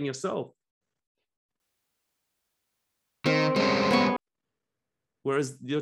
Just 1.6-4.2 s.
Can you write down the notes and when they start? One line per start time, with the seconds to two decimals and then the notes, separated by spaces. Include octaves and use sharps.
3.26 D#3 C4 A#4
3.56 G3 G#3 C4 C#4
3.91 B3 G#4 C#6